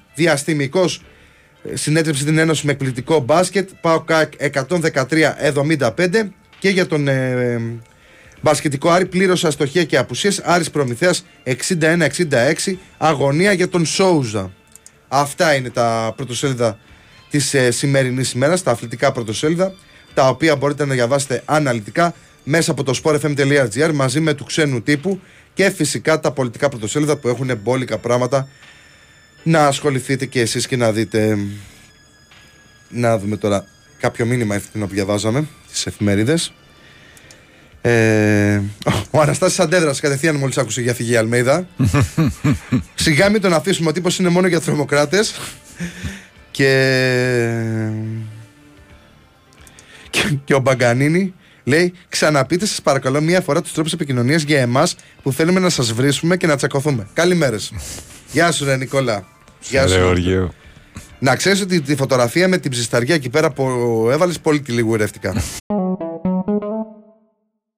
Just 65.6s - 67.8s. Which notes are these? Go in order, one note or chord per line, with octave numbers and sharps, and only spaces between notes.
G#3
F#3
E3
F#3
G#3
G#3
A3